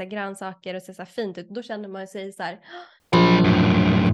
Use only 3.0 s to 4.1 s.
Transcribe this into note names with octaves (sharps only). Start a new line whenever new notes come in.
A#1 F#3 B5
F#2 A2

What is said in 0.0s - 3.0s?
här grönsaker och ser så här fint ut. Då känner man sig så här, "Ah,